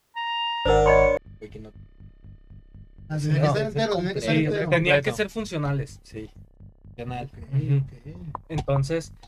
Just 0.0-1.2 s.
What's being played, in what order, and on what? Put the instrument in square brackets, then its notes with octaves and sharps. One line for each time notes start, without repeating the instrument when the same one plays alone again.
[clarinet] A#5
[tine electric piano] G#1 F#5 [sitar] D4 [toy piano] A#4 C5
[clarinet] C#5 [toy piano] D#5 B5 C6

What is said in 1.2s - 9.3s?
güey, que no- Ah, tenía No, que ser es entero, tenía que ser Sí, que funcionales. Sí. Entonces,